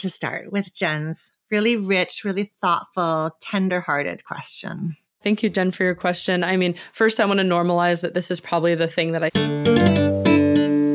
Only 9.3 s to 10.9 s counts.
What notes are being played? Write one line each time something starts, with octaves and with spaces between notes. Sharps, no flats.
D3 A3
A#3
G2 F4
E4
D4
D3 E4
D4